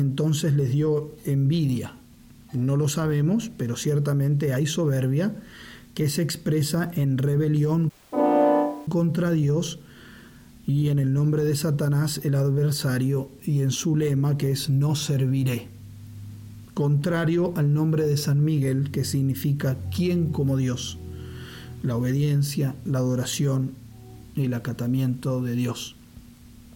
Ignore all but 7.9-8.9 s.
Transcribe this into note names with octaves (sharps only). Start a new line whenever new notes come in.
F2 A#2 B3 C4 D4